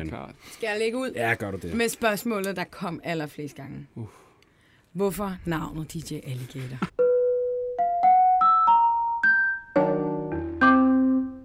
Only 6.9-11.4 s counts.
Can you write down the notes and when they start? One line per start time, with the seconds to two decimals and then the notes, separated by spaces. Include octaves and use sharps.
6.99 B4
7.79 F5
8.03 F#5
8.41 E6
8.67 A#5
9.23 G6
9.76 D#3 F#3 D4 C#5
10.32 E2
10.61 C4 D6 G6